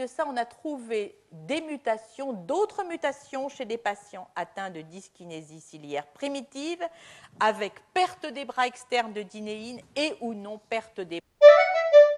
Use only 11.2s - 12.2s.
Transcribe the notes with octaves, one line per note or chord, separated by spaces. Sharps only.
D5
E5
F#5
E5
D5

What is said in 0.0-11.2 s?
de ça, on a trouvé des mutations, d'autres mutations chez des patients atteints de dyskinésie ciliaire primitive, avec perte des bras externes de dinéine et ou non perte des